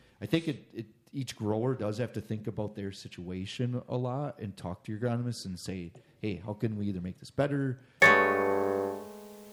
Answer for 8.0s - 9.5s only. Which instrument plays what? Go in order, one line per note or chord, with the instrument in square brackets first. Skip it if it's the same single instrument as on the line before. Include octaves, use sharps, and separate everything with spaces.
[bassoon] G2 [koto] G#3 A3 B3 [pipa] C#5 [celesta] A6 C#7